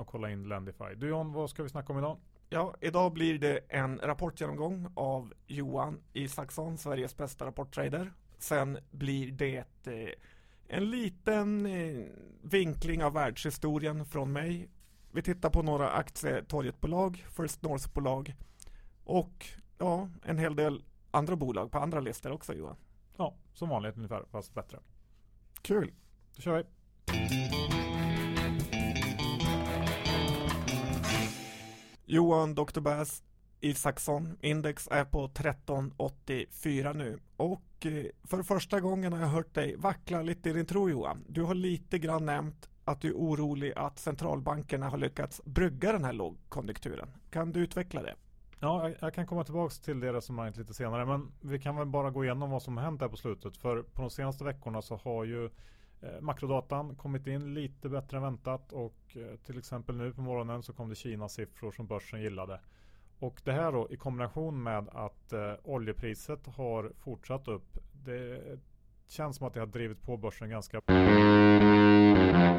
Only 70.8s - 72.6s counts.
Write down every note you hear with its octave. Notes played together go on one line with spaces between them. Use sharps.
F#2
G#2
G#2
F#2
F2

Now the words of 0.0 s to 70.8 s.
och kolla in Lendify. Du John, vad ska vi snacka om idag? Ja, idag blir det en rapportgenomgång av Johan Isaksson, Sveriges bästa rapporttrader. Sen blir det eh, en liten eh, vinkling av världshistorien från mig. Vi tittar på några aktietorgetbolag, First North-bolag och ja, en hel del andra bolag på andra listor också Johan. Ja, som vanligt ungefär, fast bättre. Kul! Då kör vi! Johan Dr. Bass Isaksson. Index är på 1384 nu. Och eh, för första gången har jag hört dig vackla lite i din tro Johan. Du har lite grann nämnt att du är orolig att centralbankerna har lyckats brygga den här lågkonjunkturen. Kan du utveckla det? Ja, jag kan komma tillbaka till det resonemanget lite senare. Men vi kan väl bara gå igenom vad som har hänt här på slutet. För på de senaste veckorna så har ju Eh, makrodatan kommit in lite bättre än väntat. Och eh, till exempel nu på morgonen så kom det Kina-siffror som börsen gillade. Och det här då i kombination med att eh, oljepriset har fortsatt upp. Det känns som att det har drivit på börsen ganska